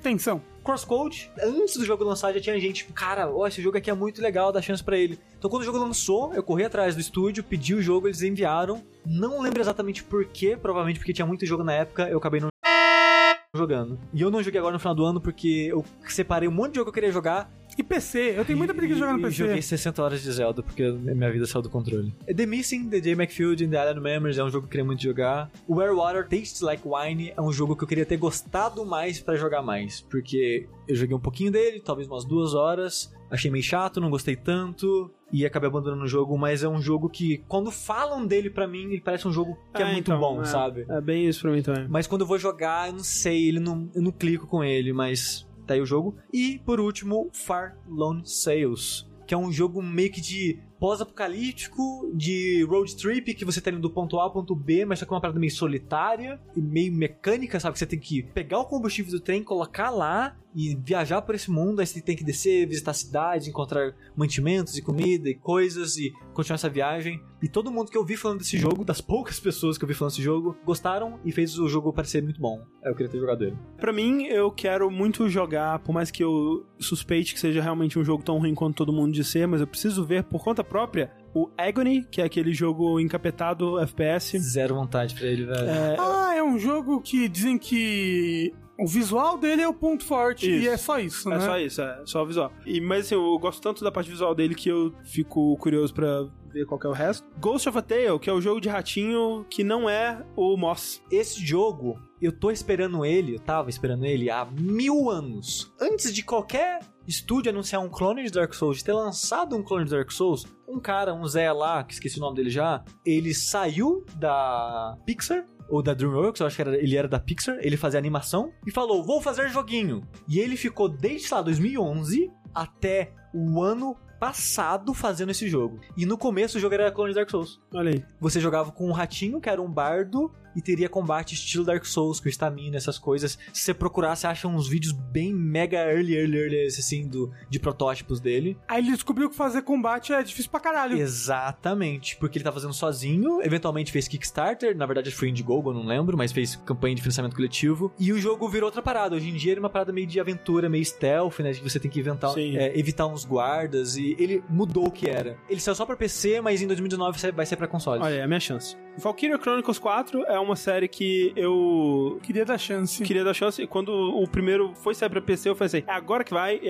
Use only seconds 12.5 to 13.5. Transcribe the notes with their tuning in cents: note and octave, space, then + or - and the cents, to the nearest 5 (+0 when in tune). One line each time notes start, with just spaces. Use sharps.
E4 +25 D#5 +45 A#5 +0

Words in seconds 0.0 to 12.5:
Tensão. Crosscode, antes do jogo lançar já tinha gente, tipo, cara, ó, esse jogo aqui é muito legal, dá chance pra ele. Então quando o jogo lançou, eu corri atrás do estúdio, pedi o jogo, eles enviaram. Não lembro exatamente por quê, provavelmente porque tinha muito jogo na época, eu acabei não